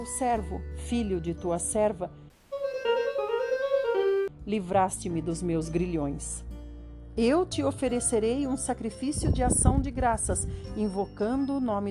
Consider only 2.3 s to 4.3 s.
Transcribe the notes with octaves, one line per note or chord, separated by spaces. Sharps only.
C#5
C5
C5
A#4
C5
C#5
G#4
A#4
C5
C5
C#5
C5
A#4
G4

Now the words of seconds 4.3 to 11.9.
livraste-me dos meus grilhões. Eu te oferecerei um sacrifício de ação de graças, invocando o nome